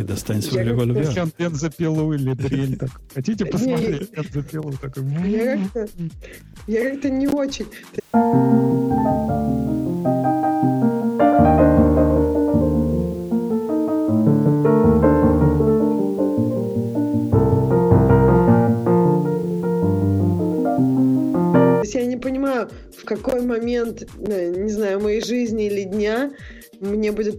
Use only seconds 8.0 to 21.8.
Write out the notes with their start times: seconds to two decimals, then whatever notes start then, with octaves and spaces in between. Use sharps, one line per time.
8.14 A#3 F5 A5
8.33 C3
8.51 A#3
8.71 C3
8.90 D2 G5
8.98 A5
9.05 D2 D#5 G5
9.28 D2 D5 F5
9.47 C3
9.67 D#4
9.86 F3
10.05 C3 D#5 G5
10.24 D#4 D#5 G5
10.43 D#4 D#5 G5
10.62 C3
10.82 A#3
11.01 A#3
11.19 D4 D5 F5
11.32 D5 F5
11.39 D#2
11.45 D#5 G5
11.58 D4 C5 D#5
11.77 D#2
11.96 D4 C5 D#5
12.09 C5
12.16 D4 A#4
12.34 D4 A#4
12.48 A#4 D5
12.53 D#2
12.61 A4 C5
12.74 A#3
12.92 F3
13.12 F3
13.31 A#3
13.50 A#3 A4
13.69 D#4
13.88 D#4
14.08 A2
14.26 D3
14.46 D3
14.65 A3 A#4
14.84 D#2
15.02 D4 A4 C5
15.23 D#2
15.41 D3 A#4
15.60 A3
15.67 A4
15.80 D4 A#4
15.98 G3
16.17 D4 A4 C5
16.37 A#2
16.50 C5
16.56 G3 A#4
16.75 A#2
16.95 D4
17.13 A#2
17.32 C2 A4
17.51 C2
17.70 F3 A#4
17.91 C2
18.09 C2 A#4
18.28 F3
18.47 A#2
18.67 A#2
18.86 F3 A#4
19.05 D3
19.24 F3 A#4
19.37 A4
19.43 F3
19.50 A4
19.63 F3 A#4
19.82 G2
20.01 G2
20.20 F3
20.39 D#4 A4
20.52 A#4
20.58 C4
20.65 D5 F5
20.78 C3
20.97 C4
21.15 D#4
21.34 F3
21.54 C3 A#4 D5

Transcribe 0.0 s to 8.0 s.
достань свой револьвер. Сейчас бензопилу или дрель так. Хотите посмотреть бензопилу? Такой, Я как-то, я как-то не очень. То